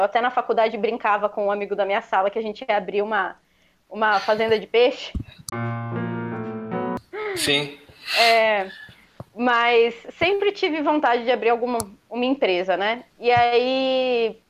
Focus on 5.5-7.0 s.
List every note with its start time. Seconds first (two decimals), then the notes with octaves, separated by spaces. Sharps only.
5.52 A#2
5.92 F3 A#3
6.31 A2
6.71 F#3 B3